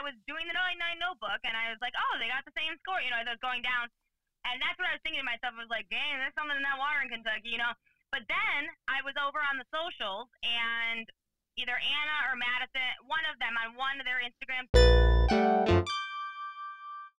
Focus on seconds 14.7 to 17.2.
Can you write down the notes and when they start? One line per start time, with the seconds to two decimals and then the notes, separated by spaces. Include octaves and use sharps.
14.74 A#1 B4 A6
15.28 G3 A3 F#5 G5
15.66 F#2 F3 A3
15.86 D6 G6